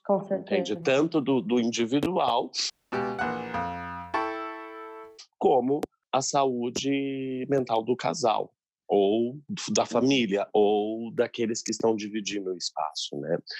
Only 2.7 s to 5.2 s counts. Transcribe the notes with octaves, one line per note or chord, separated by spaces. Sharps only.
C#2 B2 G4
A#1 E3 F#5
F2
E4 A4 G5 A5 C#6